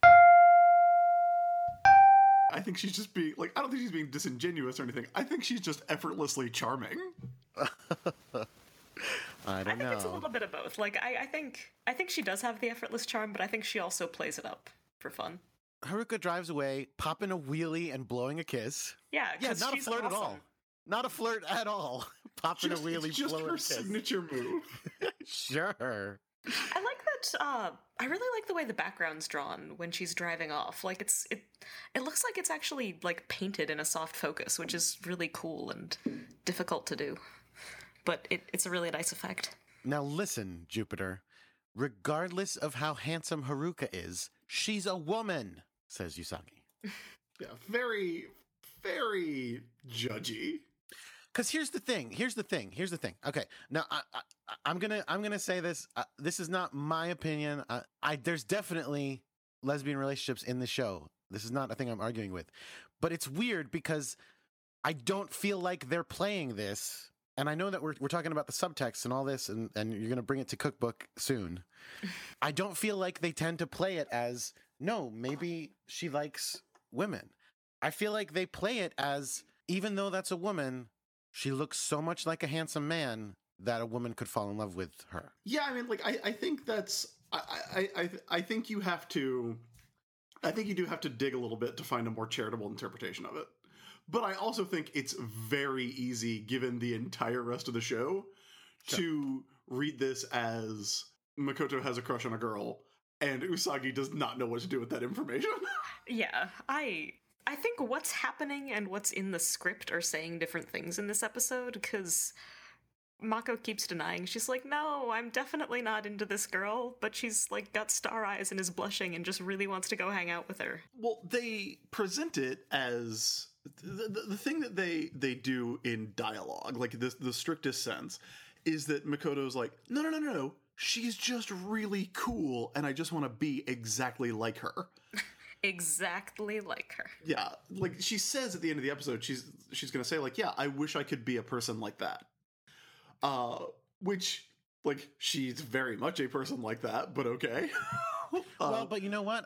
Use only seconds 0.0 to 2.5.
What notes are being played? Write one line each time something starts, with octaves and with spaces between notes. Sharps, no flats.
F5
G5